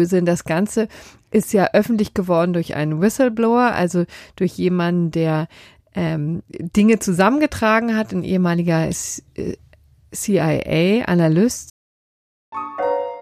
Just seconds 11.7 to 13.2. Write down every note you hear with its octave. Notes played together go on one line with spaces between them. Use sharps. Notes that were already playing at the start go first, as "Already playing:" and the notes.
A5 C#6 D#6
B4 C#5 F5 F#5 A#5